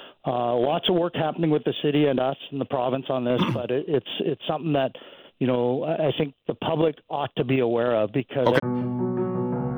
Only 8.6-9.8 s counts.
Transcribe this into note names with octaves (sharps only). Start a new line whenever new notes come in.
B2
B2
F#3
F#3
B2
C#2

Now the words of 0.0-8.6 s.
uh, lots of work happening with the city and us and the province on this, but it, it's it's something that you know I think the public ought to be aware of because okay.